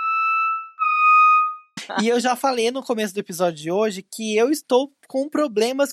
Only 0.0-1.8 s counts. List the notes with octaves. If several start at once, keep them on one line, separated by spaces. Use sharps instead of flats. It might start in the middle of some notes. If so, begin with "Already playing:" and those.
Already playing: E6
D#6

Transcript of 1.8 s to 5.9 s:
e eu já falei no começo do episódio de hoje que eu estou com problemas